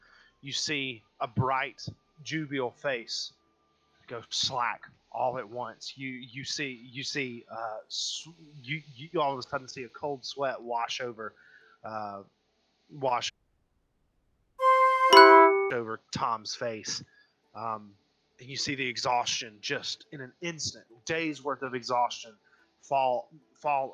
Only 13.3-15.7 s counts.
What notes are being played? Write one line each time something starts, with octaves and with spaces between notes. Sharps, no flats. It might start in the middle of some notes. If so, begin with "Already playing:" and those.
C5 C6
E4 G4 B5 F#6 C#7